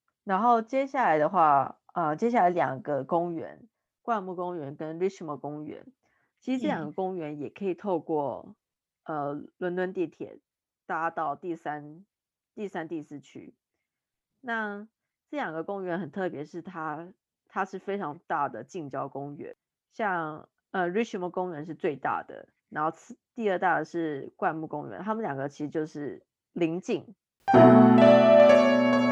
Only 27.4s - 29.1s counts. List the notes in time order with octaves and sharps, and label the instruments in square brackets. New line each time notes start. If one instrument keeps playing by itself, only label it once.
[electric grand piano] G5
[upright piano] B2 F#3 A3 E4 [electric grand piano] F#5
[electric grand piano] E5
D5
D5
C#5
C#5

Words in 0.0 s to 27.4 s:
然后接下来的话，呃，接下来两个公园，灌木公园跟 Richmond 公园，其实这两嗯个公园也可以透过呃伦敦地铁搭到第三、第三、第四区。那这两个公园很特别，是它它是非常大的近郊公园，像呃 Richmond 公园是最大的，然后次第二大的是灌木公园，他们两个其实就是邻近，